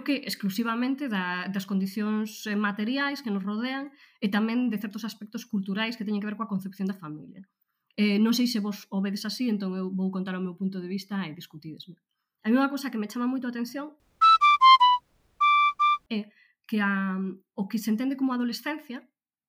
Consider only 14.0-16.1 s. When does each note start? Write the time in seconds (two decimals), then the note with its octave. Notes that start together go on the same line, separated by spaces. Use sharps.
14.21 E6
14.41 D6
14.61 C6
14.80 B5
15.41 D6
15.80 D6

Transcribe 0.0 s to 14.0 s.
que exclusivamente da, das condicións eh, materiais que nos rodean e tamén de certos aspectos culturais que teñen que ver coa concepción da familia. Eh, non sei se vos o vedes así, entón eu vou contar o meu punto de vista e discutidesme. A mí unha cousa que me chama moito a atención